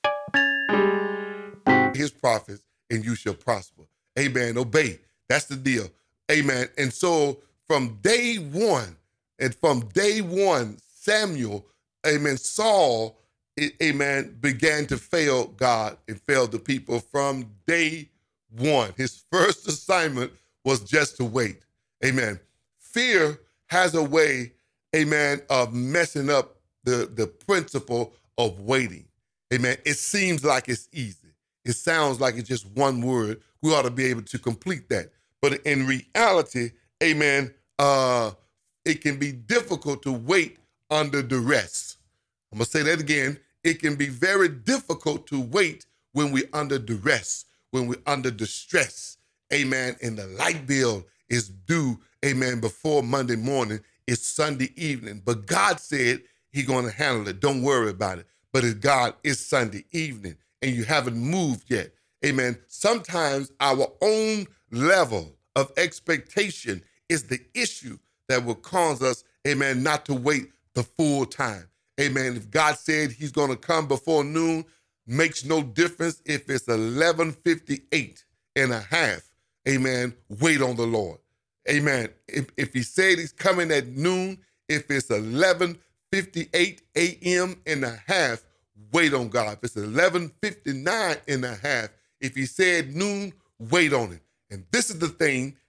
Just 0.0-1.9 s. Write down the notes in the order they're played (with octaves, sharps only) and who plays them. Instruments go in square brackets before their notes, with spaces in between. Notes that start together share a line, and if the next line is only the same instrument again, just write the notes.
[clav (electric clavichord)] D5 G#5
[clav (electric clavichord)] C#4 [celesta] G#6 A6 F7
[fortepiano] G3 G#3
[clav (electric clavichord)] G#2 C3 [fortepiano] C4 F#4 [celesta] G5 B6